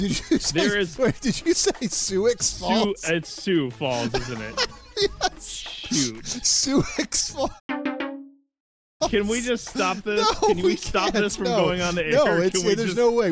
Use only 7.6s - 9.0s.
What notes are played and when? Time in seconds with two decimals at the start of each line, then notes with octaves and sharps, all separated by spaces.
7.69 C4 D4
7.85 C4 D4
8.00 C#4 D#4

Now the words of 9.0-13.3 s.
Can we just stop this? No, Can we, we stop can't. this from No. going on the air? No, it's, there's just- no way.